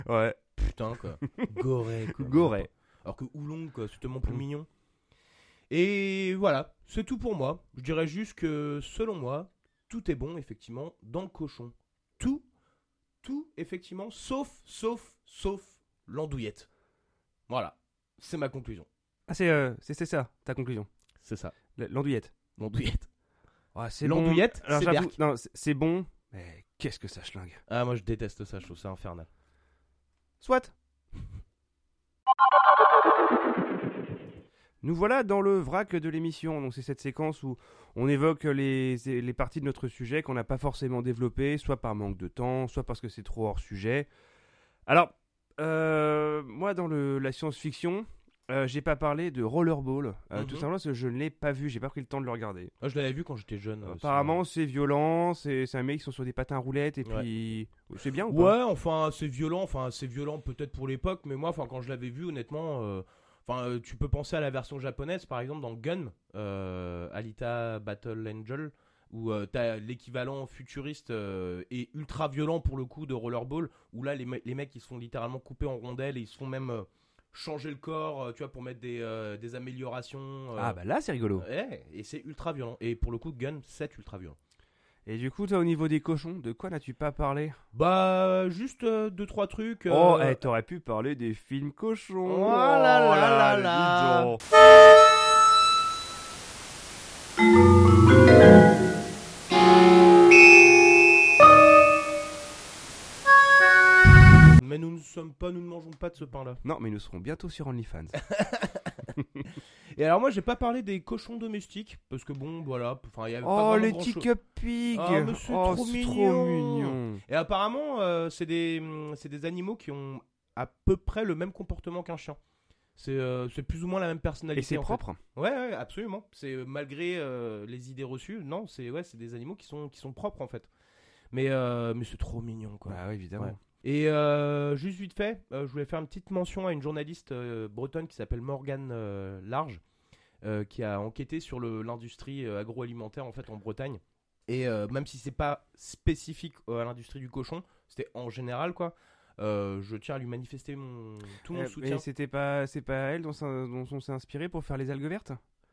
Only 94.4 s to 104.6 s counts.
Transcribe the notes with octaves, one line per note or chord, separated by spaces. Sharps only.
A4 D#5
E6
G3 A3 F4
F#2 B2
A#2 E4
B3 C4 D#4 F#4 G4 C5
F#4 A4 B4 C5 D#5 F5
E3 F3 G#3 F#4
F#3 F4 G#4
G4 C#7 D#7 E7
D#4 D5 D#6
C#5
F#4
G1 C2
D#2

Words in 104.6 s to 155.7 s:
Mais nous ne sommes pas, nous ne mangeons pas de ce pain-là. Non, mais nous serons bientôt sur OnlyFans. Et alors moi, j'ai pas parlé des cochons domestiques parce que bon, voilà, enfin il y avait pas oh, les. Tick Pig Ah, mais c'est Oh, trop mignon. mignon. Et apparemment, euh, c'est des, c'est des animaux qui ont à peu près le même comportement qu'un chien. C'est euh, plus ou moins la même personnalité. Et c'est fait. propre Ouais, ouais, absolument. C'est euh, malgré euh, les idées reçues, non, c'est ouais, c'est des animaux qui sont qui sont propres en fait. Mais euh, mais c'est trop mignon quoi. Bah oui, évidemment. Ouais. Et juste vite fait, je voulais faire une petite mention à une journaliste bretonne qui s'appelle Morgane Large, qui a enquêté sur l'industrie agroalimentaire en fait en Bretagne. Et même si c'est pas spécifique à l'industrie du cochon, c'était en général quoi. Euh, je tiens à lui manifester mon, tout mon Euh, soutien. Mais c'était pas, c'est pas elle dont, on s'est inspiré pour faire les algues vertes?